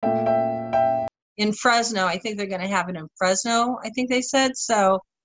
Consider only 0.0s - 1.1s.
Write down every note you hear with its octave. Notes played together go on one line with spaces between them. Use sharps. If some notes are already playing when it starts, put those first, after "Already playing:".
A#2 A3 E5 G5
E5 G5
E5 G5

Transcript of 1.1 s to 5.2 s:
in Fresno. I think they're going to have it in Fresno. I think they said so.